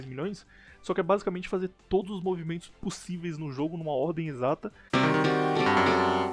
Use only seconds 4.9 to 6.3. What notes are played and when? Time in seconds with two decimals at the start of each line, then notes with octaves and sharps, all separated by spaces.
4.93 C3 G3 C4 F#4
5.03 D#3
5.14 D#3
5.24 D#3 G3 C4 F#4
5.55 G3 C4 F#4 A4
5.66 G2
5.77 F#2
5.86 G3 C4 F#4 A4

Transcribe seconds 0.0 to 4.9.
milhões, só que é basicamente fazer todos os movimentos possíveis no jogo numa ordem exata.